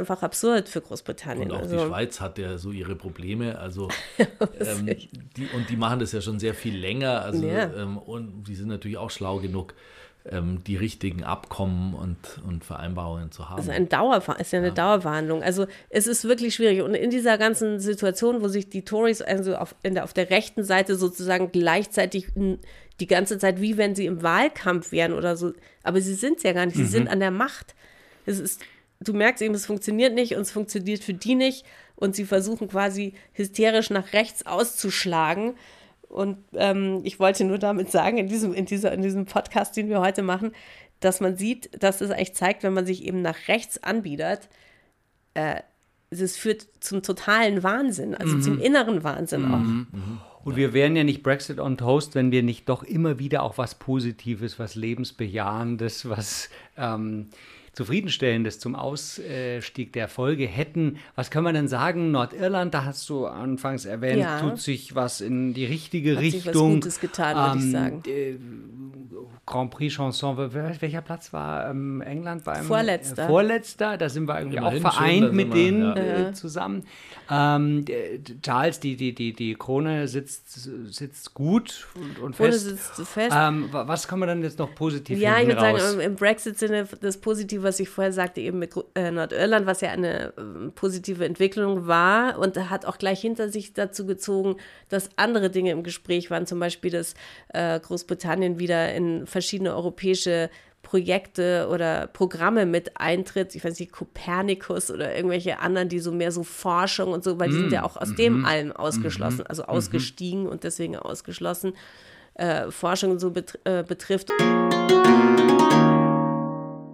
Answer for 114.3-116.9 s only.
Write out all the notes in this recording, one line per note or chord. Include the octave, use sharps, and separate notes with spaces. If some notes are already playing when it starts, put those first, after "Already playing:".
Already playing: G#4 A#4
F3 A#3 C#5
F4
F#4
B2 A#3 F4
D#4
C#4
D#4
D#3 A#3 C#5